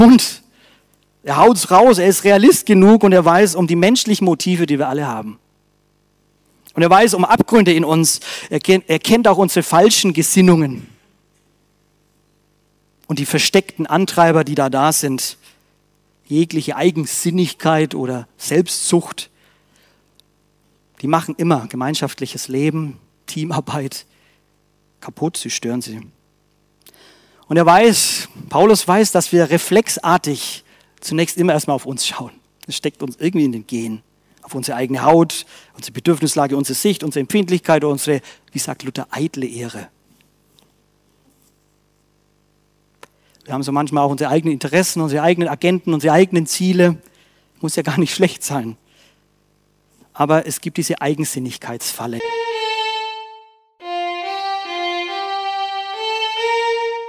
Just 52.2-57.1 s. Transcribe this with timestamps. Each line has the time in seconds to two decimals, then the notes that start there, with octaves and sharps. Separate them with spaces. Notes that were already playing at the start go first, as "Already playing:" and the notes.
Already playing: A#4
52.53 A4
53.82 F4
54.24 G4
54.67 F4
55.10 G4
55.96 A4
56.39 A#4